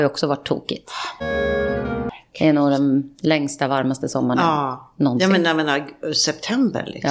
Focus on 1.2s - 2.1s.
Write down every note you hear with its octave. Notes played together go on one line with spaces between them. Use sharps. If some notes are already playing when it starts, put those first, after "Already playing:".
Already playing: D#2 A#3 C#5
C#2
C#2
B2 C#5
B4
A#3 A#4